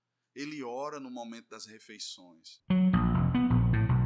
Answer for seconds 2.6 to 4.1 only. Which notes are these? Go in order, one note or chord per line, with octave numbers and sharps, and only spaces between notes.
F#3
A#1
F1
B3
A#1
A2
B1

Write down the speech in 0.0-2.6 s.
Ele ora no momento das refeições.